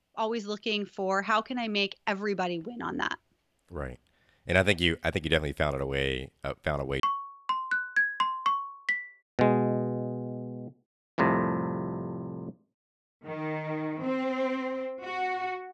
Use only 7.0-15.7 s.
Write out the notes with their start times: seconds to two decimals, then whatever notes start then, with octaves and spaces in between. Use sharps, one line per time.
7.03 C#6
7.49 C6
7.71 F#6
7.96 G#6
8.20 C6
8.46 C#6
8.89 B6
9.39 B2 G#3
11.18 C2 F2 A2 C3
13.26 D#3
14.01 C4
15.03 F#4